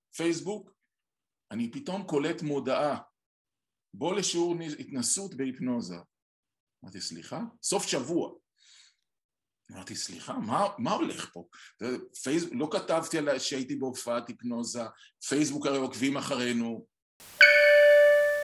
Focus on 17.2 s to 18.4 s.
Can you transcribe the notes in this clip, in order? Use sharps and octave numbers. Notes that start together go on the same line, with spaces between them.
D5 F#6 C#7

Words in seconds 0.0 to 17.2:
פייסבוק, אני פתאום קולט מודעה, בוא לשיעור התנסות בהיפנוזה. אמרתי, סליחה? סוף שבוע. אמרתי, סליחה, מה, מה הולך פה? פייסבוק, לא כתבתי על שהייתי בהופעת היפנוזה, פייסבוק הרי עוקבים אחרינו.